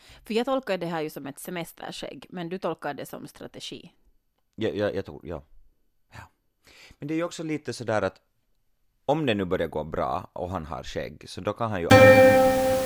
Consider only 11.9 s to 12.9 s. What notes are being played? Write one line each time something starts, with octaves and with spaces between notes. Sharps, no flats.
C4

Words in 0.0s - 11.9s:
För jag tolkar det här ju som ett semesterskägg, men du tolkar det som strategi. Jag, jag, jag tror, ja. ja. Men det är ju också lite sådär att om det nu börjar gå bra och han har skägg, så då kan han ju